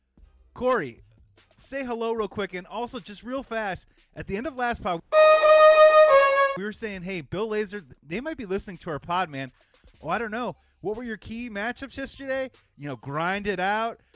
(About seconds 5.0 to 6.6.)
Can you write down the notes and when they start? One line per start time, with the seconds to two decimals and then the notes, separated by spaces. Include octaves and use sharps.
5.14 D#5
5.45 D#5
6.10 C#5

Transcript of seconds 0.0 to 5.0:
Corey, say hello real quick and also just real fast at the end of last pod